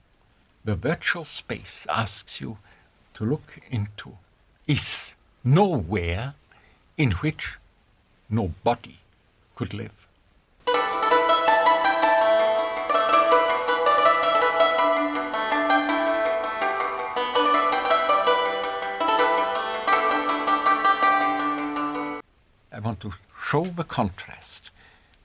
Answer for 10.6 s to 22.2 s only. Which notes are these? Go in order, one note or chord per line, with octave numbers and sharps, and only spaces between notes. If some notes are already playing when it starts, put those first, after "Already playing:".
B4
G3 A4
E4
A4
E4 B4
E4 E5
G3 A5
E4 B5
E4 G5
E4 A5
A3
B2
E4
B2
D5
A3 E5
E5
E4 D5
B2 B4
B2
E3 B4
E3 D5
D5
E3 E5
E3 E5
A4
E3 B4
B3 E5
D4 B5
D4
B2
A3
D4 A5
D4 G5
A3 E4
A3
B2
A3
B2 G4
B2
B2
B3
D4 B4
D5
B2 E5
B2 G5
G5
B2 E5
G3 D5
E4 B4
G3
G3
G3
E4
A4
G3 B4
G3
A3
B2
G4
B2 A4
D4 G4
A3 E4
D4 G4
A3 G4
A3 G4
D3 G4
D3
D4
D3
D3
B3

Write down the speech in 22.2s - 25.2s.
I want to show the contrast